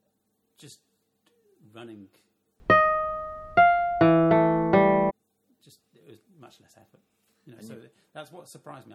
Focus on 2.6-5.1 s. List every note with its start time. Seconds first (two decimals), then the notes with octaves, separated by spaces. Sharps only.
2.70 D#5
3.57 F5
4.01 E3
4.31 A3
4.73 G3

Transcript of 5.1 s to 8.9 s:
just it was much less effort. You know, And so you- that's what surprised me.